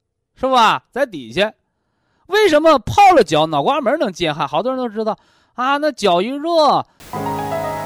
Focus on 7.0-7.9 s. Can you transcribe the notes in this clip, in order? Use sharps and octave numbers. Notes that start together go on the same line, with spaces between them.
G#2 D#3 G#3 C#4 B5
A#5
G#5
E5
D#5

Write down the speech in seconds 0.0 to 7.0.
是吧？在底下，为什么泡了脚脑瓜门能见汗？好多人都知道啊，那脚一热，